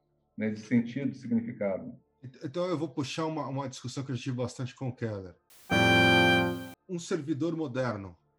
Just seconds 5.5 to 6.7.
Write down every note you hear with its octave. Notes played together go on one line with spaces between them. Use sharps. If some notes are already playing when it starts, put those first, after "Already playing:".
F2 A2 F3 G3 G5